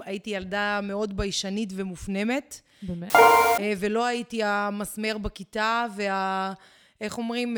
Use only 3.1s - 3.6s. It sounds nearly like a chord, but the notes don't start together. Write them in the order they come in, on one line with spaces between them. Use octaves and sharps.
F5 A#4 C6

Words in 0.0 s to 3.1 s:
הייתי ילדה מאוד ביישנית ומופנמת. באמת?